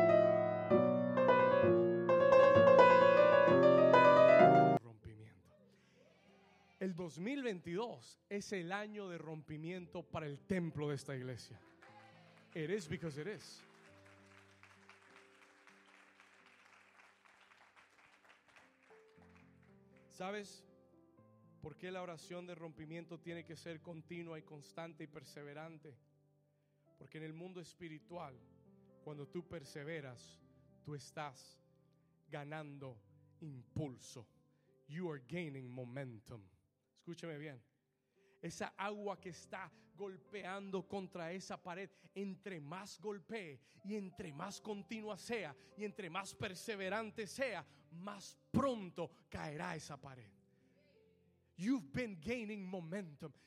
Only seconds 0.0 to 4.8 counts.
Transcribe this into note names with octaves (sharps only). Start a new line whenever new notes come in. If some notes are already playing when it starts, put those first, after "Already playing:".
Already playing: A2 F3 E5 F#5
D#5
B2 F#3 D5
C5
B4
C5
C#5
A#2 F3
C5
C#5
C5
C#5
C5
A#2 F3 C#5
C5
B4
C5
C#5
D5
C#5
C3 F3 C#5
D5
D#5
B4
D5
D#5
E5
C3 D#3 F#3 F5
F5